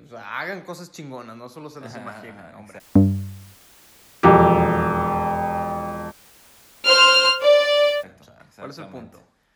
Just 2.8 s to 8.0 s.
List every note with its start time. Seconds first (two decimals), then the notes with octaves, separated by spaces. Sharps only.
2.96 G2
4.23 E1 F2 G4
6.87 C5 F6
7.43 D5